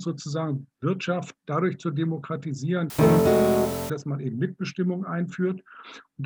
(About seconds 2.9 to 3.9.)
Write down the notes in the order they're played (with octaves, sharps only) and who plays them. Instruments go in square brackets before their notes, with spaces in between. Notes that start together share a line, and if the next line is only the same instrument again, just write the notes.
[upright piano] F1 A3 A4 [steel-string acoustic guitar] D#3 F3
[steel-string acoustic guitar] G#3 F#4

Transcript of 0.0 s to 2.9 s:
sozusagen Wirtschaft dadurch zu demokratisieren,